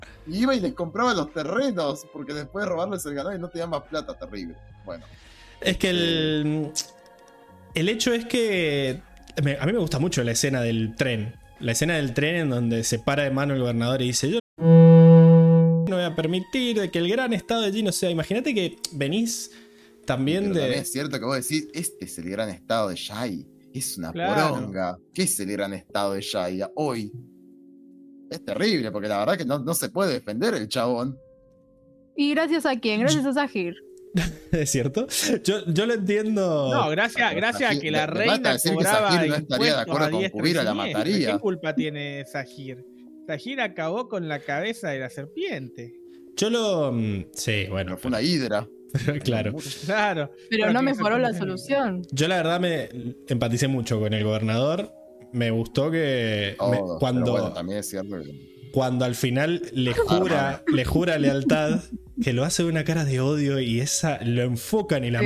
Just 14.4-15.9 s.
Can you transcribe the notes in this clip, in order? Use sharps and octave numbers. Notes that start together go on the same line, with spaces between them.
E3